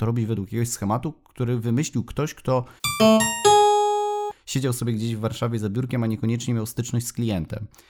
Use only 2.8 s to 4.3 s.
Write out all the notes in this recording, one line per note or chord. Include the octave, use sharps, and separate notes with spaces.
D6
A3
A#5
G#4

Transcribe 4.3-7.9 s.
siedział sobie gdzieś w Warszawie za biurkiem, a niekoniecznie miał styczność z klientem.